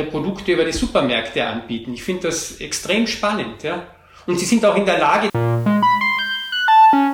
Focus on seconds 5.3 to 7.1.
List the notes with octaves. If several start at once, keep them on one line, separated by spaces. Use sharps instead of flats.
A#2
G#3
B5
C6
G6
F#6
A5
C#4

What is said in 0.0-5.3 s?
Produkte über die Supermärkte anbieten. Ich finde das extrem spannend. Ja. Und sie sind auch in der Lage